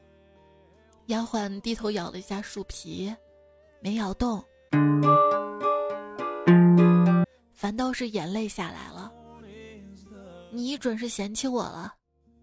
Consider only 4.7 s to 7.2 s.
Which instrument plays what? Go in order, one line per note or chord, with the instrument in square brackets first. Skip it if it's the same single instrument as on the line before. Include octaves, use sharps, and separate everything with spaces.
[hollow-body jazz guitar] D3 [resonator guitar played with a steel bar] G#3
[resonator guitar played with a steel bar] D4 G#4
G#3
D4 G#4
G#3
D4 F4 G#4 B4
[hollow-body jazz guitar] F3 [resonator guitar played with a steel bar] G#3
[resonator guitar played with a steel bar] D4 F4 G#4 B4
G3